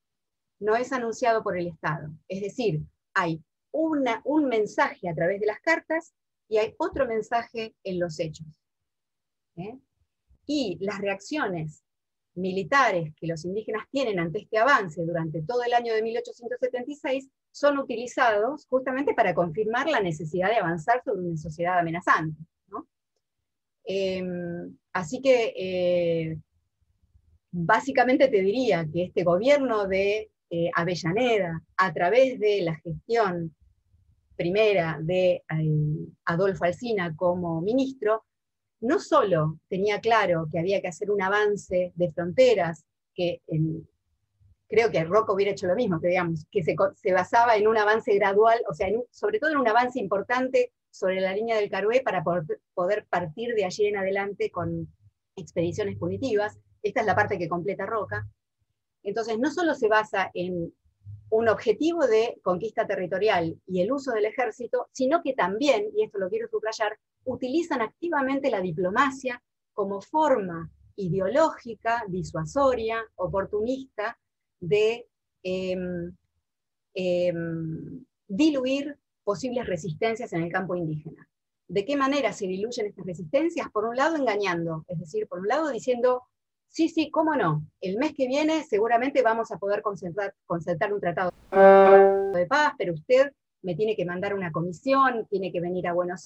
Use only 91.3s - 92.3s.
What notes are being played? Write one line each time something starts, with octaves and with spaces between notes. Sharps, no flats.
G3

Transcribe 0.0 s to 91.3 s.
No es anunciado por el Estado. Es decir, hay una, un mensaje a través de las cartas y hay otro mensaje en los hechos. ¿eh? Y las reacciones militares que los indígenas tienen ante este avance durante todo el año de 1876 son utilizados justamente para confirmar la necesidad de avanzar sobre una sociedad amenazante. Em, así que eh, básicamente te diría que este gobierno de eh, Avellaneda, a través de la gestión primera de eh, Adolfo Alsina como ministro, no solo tenía claro que había que hacer un avance de fronteras, que creo que Rocco hubiera hecho lo mismo, que, digamos, que se, basaba en un avance gradual, o sea, sobre todo en un avance importante sobre la línea del Carué para poder, partir de allí en adelante con expediciones punitivas. Esta es la parte que completa Roca. Entonces, no solo se basa en un objetivo de conquista territorial y el uso del ejército, sino que también, y esto lo quiero subrayar, utilizan activamente la diplomacia como forma ideológica, disuasoria, oportunista de em, em, diluir posibles resistencias en el campo indígena. ¿De qué manera se diluyen estas resistencias? Por un lado, engañando, es decir, por un lado diciendo, sí, sí, cómo no, el mes que viene seguramente vamos a poder concertar, un tratado